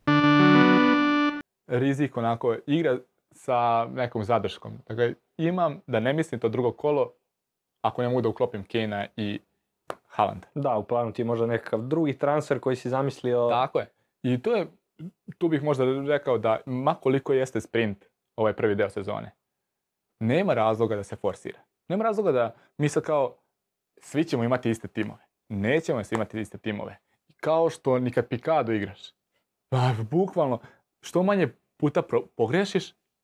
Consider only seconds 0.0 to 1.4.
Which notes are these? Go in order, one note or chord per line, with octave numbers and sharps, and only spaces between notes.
D3 D4
D3
F#3
B3